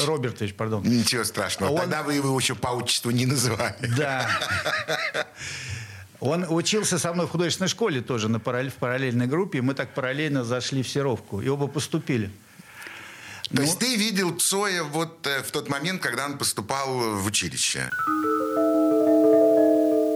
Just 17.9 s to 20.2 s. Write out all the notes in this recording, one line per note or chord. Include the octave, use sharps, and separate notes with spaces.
F#6
E6
D#4 D#6
A4 E6
C5
D#4 E5
D#4
A4
D#5
D#4 E5
A4
E5
C5
D#4 D#5
D#4
A4